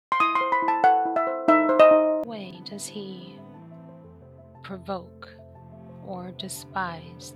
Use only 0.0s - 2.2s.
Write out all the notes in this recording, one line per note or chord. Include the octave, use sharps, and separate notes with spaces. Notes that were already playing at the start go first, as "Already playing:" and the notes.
C6
E4 D#6
C6
C5
B5
E4
A5
A4 F#5
E4
E5
C5
D#4 E5
C5
D#5
D#4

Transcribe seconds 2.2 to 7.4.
way does he provoke or despise